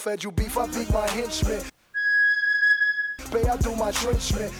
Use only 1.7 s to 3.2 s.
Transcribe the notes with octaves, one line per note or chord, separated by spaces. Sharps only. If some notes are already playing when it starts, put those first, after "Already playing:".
G#6